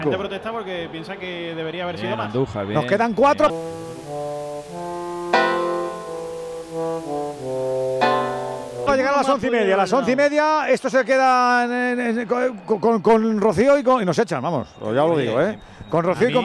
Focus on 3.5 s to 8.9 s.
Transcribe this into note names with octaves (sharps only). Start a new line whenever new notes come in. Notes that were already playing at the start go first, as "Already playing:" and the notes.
Already playing: E3
G2
A2
B2
C3
D3
F3
A3 C4 G4 B4
E3
E3
D3
C3
B3 D4 A4 C5
B2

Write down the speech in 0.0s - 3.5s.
gente protesta porque piensa que debería haber sido más. Bien. Nos quedan cuatro Bien.